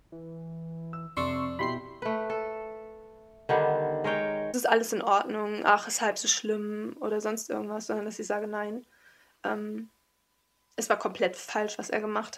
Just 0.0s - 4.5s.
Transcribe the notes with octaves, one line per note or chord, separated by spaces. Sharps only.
E3
E6
F2 C3 D4 C6 C#6 E6
B2 E4 G4 B5 C6 C7
A3 B4
A4
D3 D#3 G3 B3
G#3 A#4 C#5 G5